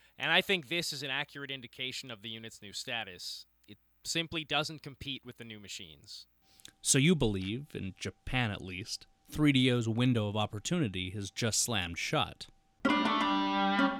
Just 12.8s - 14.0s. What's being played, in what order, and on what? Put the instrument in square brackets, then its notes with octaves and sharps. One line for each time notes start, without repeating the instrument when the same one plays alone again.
[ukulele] C#4
[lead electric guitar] G3 [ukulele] D4
[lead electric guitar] A3 [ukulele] D4
[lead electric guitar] G3 [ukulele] D4
[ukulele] C#4